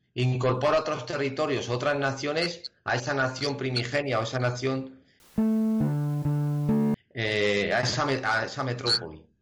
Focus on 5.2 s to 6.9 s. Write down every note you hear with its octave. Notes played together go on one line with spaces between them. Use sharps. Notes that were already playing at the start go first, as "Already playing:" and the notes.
A3
D3
D3
A3